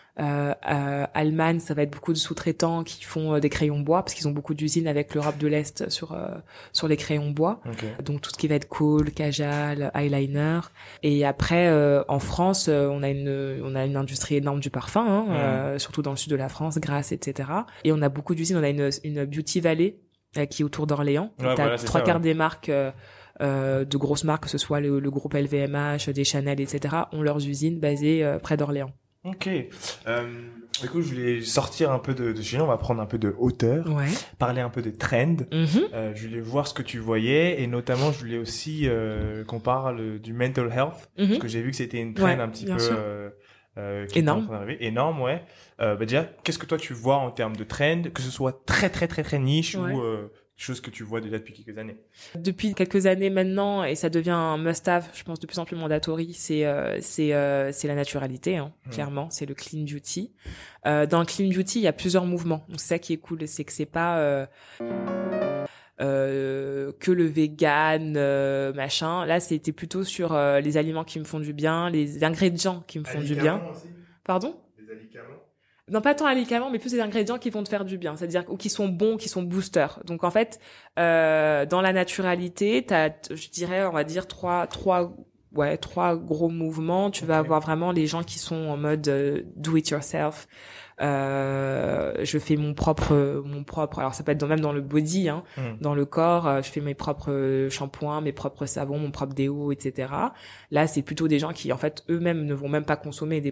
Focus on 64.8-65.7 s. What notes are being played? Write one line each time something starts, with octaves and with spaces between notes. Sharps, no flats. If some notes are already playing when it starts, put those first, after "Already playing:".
Already playing: A#2 D5
C2
C2 C#5
F#3
D#5
C#3 D5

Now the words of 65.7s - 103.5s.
euh, que le vegan euh, machin. Là, c'était plutôt sur euh, les aliments qui me font du bien, les ingrédients qui me font du bien. Pardon Les alicaments. non, pas tant alicaments, mais plus des ingrédients qui vont te faire du bien, c'est-à-dire ou qui sont bons, qui sont boosters. Donc en fait, euh, dans la naturalité, t'as, je dirais, on va dire trois, trois, ouais, trois gros mouvements. Tu vas avoir vraiment les gens qui sont en mode euh, do it yourself. Euh, je fais mon propre, mon propre. Alors ça peut être dans, même dans le body, hein, Hmm. dans le corps. euh, Je fais mes propres euh, shampoings, mes propres savons, mon propre déo, etc. Là, c'est plutôt des gens qui, en fait, eux-mêmes ne vont même pas consommer des